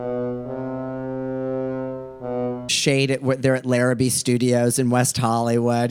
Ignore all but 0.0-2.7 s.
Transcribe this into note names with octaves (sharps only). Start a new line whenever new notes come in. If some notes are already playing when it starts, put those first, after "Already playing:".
Already playing: B2
C3
B2